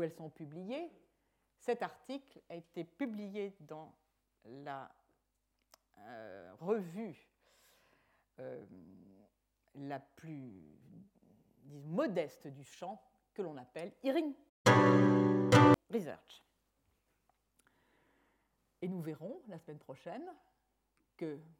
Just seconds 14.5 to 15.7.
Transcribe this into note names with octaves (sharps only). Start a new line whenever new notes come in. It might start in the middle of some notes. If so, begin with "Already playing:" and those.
B2 G3 D4 C#5
B2 G3 D4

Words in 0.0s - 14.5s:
elles sont publiées, cet article a été publié dans la revue la plus modeste du champ que l'on appelle Hearing